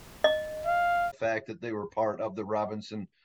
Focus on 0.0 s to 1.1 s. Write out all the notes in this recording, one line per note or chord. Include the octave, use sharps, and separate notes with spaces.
D#5
F5